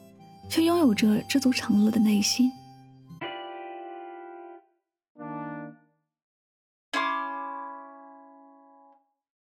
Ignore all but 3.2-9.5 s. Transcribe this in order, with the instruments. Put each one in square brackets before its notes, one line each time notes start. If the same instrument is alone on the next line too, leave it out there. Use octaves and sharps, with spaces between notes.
[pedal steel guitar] E4 F4 G4 B4 D5
[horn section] D#3 A#3 D4
[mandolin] C#4 E4 C6 D6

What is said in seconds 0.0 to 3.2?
却拥有着知足常乐的内心。